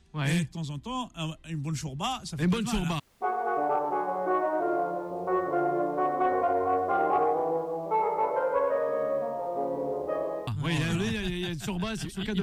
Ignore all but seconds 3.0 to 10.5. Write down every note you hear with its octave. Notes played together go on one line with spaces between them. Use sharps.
A#3 F#4 G#4
A#3
F#4 G#4
D3
G4 A4
D3
F#3 F#4 G#4
F#3
D#4 F#4
D#4
D3 F4
F3
F3
F#2
F3 F#4
D3
F4
F3
F4
D3
C4 F#4
C4
F#4
F#2
F4
F#2
F#2 F#4
F#2
F4 G4
D#3
F#4 G#4
D#3
E3
E3
E3
G3
A4
E3 G#4 A#4
C#3 A4 B4
C#3 A#4 C5
C#3 B4 C#5
A#3 C#5 D#5
D2
C#3
A#3
F3
C#3
D2
F3
E3 C#5 D#5
G#3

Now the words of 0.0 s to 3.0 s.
Ouais. Et de temps en temps, un- une bonne chourba, ça fait Une bonne mal, chourba.